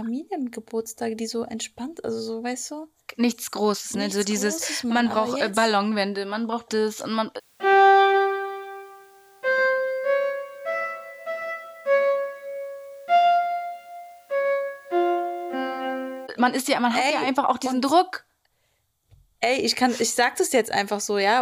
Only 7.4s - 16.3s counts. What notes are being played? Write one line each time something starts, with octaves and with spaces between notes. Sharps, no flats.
G4
C5
C#5
E5
E5
C#5
F5
C#5
F4
C4